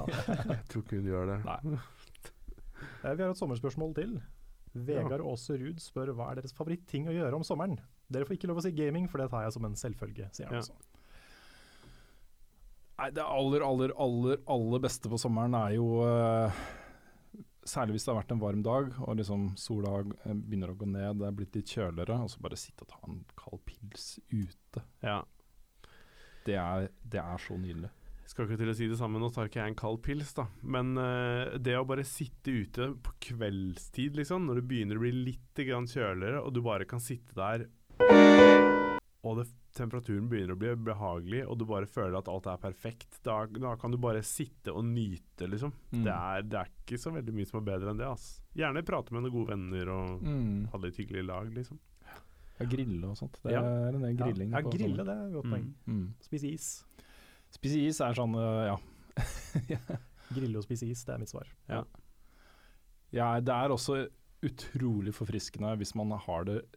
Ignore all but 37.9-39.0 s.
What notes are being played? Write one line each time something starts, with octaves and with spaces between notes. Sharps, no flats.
B4
G#3 D4 F#4 A#4 D5
B4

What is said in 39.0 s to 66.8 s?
og det, temperaturen begynner å bli behagelig, og du bare føler at alt er perfekt, da, da kan du bare sitte og nyte, liksom. Mm. Det, er, det er ikke så veldig mye som er bedre enn det. ass. Gjerne prate med noen gode venner og Mm. ha litt hyggelig lag, liksom. Ja, grille og sånt. Det Ja. er en del grilling. Ja, ja grille, det er et godt Mm. poeng. Mm. Spise is. Spise is er sånn, øh, ja. Grille og spise is, det er mitt svar. ja. Det er også utrolig forfriskende hvis man har det